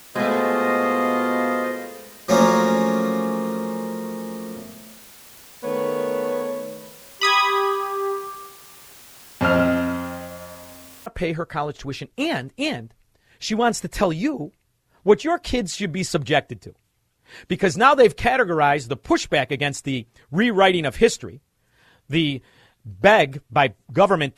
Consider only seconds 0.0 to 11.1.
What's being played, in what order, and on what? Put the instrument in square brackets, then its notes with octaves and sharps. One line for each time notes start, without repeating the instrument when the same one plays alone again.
[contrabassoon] B2 [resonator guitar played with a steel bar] G#3 A3 [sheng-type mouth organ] F4 C5 D#5
[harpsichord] F3 F#3 A3 A#3 C#4
[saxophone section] D#3 A3 B3 C#5
[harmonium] G4 [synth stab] B5 D#6 G#6
[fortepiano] F2 C4 D#5 F6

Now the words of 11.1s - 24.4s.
to pay her college tuition and and she wants to tell you what your kids should be subjected to. Because now they've categorized the pushback against the rewriting of history, the beg by government